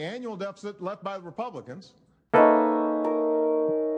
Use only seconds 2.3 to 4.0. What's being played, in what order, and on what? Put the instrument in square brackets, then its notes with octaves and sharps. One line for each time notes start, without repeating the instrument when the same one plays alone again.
[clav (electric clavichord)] A#3 A4 B4 [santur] C#4 D#4 E5
[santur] A#4